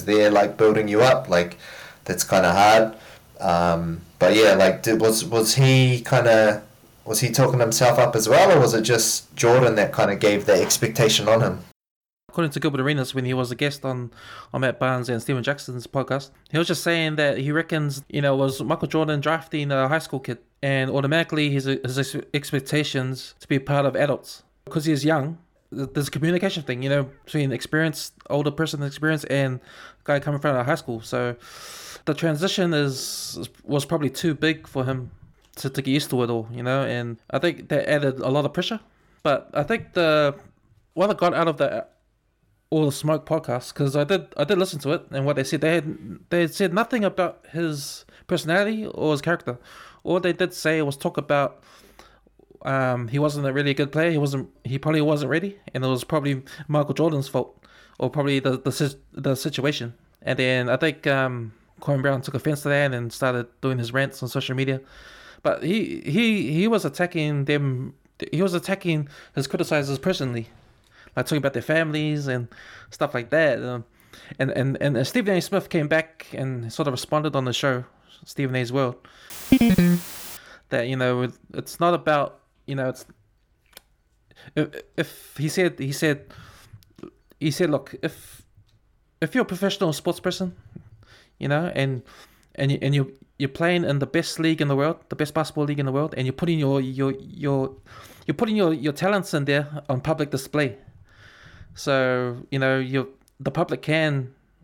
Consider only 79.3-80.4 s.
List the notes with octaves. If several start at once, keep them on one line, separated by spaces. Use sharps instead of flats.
C4
A#3
F#3
F3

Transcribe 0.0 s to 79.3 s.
they're like building you up like that's kind of hard. Um, but yeah like did, was was he kind of was he talking himself up as well or was it just Jordan that kind of gave the expectation on him? According to Gilbert Arenas, when he was a guest on, on Matt Barnes and Stephen Jackson's podcast, he was just saying that he reckons, you know, was Michael Jordan drafting a high school kid and automatically his, his expectations to be part of adults. Because he's young, there's a communication thing, you know, between experienced, older person experience and guy coming from high school. So the transition is was probably too big for him to, to get used to it all, you know, and I think that added a lot of pressure But I think the what I got out of the all the smoke podcast because I did I did listen to it and what they said they had they had said nothing about his personality or his character. All they did say was talk about um, he wasn't a really good player. He wasn't. He probably wasn't ready, and it was probably Michael Jordan's fault, or probably the the the situation. And then I think um, Kwame Brown took offense to that and started doing his rants on social media. But he he he was attacking them. He was attacking his criticizers personally, like talking about their families and stuff like that. Um, and and and Stephen A. Smith came back and sort of responded on the show, Stephen A's World,